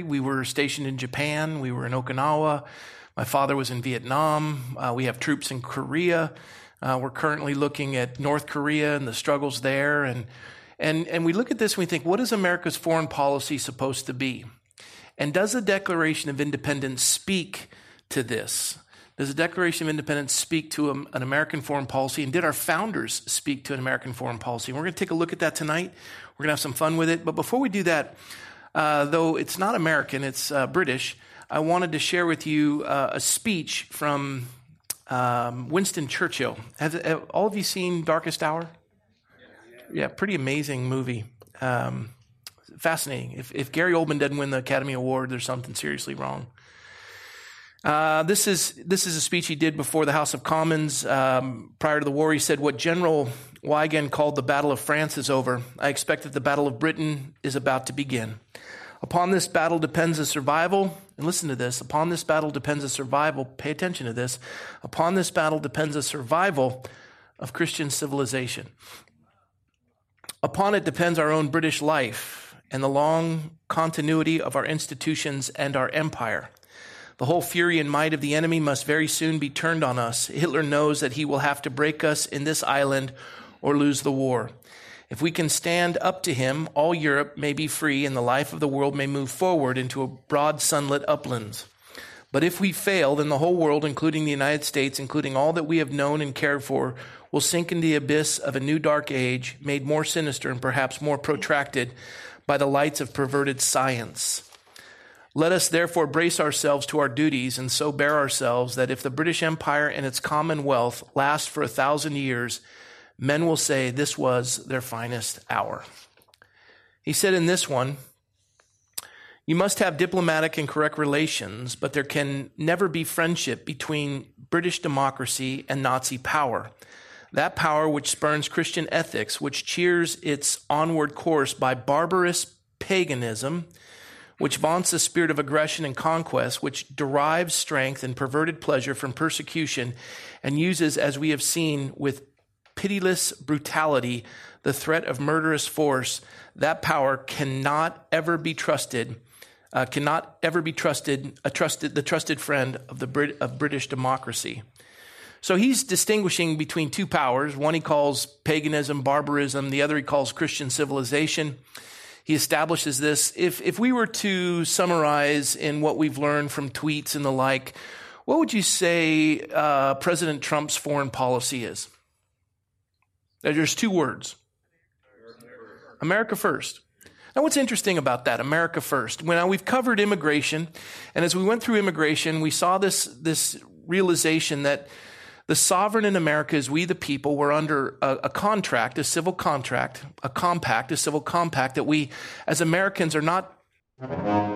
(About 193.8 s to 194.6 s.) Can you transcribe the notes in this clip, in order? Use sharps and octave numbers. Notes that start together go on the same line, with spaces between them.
C3
E2
F#2
G#2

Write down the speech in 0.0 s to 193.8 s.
We were stationed in Japan. We were in Okinawa. My father was in Vietnam. Uh, we have troops in Korea. Uh, we're currently looking at North Korea and the struggles there. And, and, and we look at this and we think, what is America's foreign policy supposed to be? And does the Declaration of Independence speak to this? Does the Declaration of Independence speak to an American foreign policy? And did our founders speak to an American foreign policy? And we're going to take a look at that tonight. We're going to have some fun with it. But before we do that, uh, though it's not American, it's uh, British, I wanted to share with you uh, a speech from um, Winston Churchill. Have, have, all of you seen Darkest Hour? Yeah, pretty amazing movie. Um, fascinating. If, if Gary Oldman doesn't win the Academy Award, there's something seriously wrong. Uh, this is this is a speech he did before the House of Commons um, prior to the war. He said, "What General Weygand called the Battle of France is over. I expect that the Battle of Britain is about to begin. Upon this battle depends the survival. And listen to this. Upon this battle depends the survival. Pay attention to this. Upon this battle depends the survival of Christian civilization. Upon it depends our own British life." and the long continuity of our institutions and our empire. The whole fury and might of the enemy must very soon be turned on us. Hitler knows that he will have to break us in this island or lose the war. If we can stand up to him, all Europe may be free and the life of the world may move forward into a broad sunlit uplands. But if we fail, then the whole world, including the United States, including all that we have known and cared for, will sink into the abyss of a new dark age, made more sinister and perhaps more protracted by the lights of perverted science. Let us therefore brace ourselves to our duties and so bear ourselves that if the British Empire and its commonwealth last for a thousand years, men will say this was their finest hour. He said in this one, you must have diplomatic and correct relations, but there can never be friendship between British democracy and Nazi power. That power which spurns Christian ethics, which cheers its onward course by barbarous paganism, which vaunts the spirit of aggression and conquest, which derives strength and perverted pleasure from persecution, and uses, as we have seen, with pitiless brutality, the threat of murderous force, that power cannot ever be trusted, uh, cannot ever be trusted, a trusted, the trusted friend of the Brit- of British democracy. So he's distinguishing between two powers. One he calls paganism, barbarism. The other he calls Christian civilization. He establishes this. If, if we were to summarize in what we've learned from tweets and the like, what would you say uh, President Trump's foreign policy is? There's two words America first. Now, what's interesting about that? America first. When we've covered immigration, and as we went through immigration, we saw this, this realization that the sovereign in America is we, the people, we're under a, a, contract, a civil contract, a compact, a civil compact that we, as Americans, are not.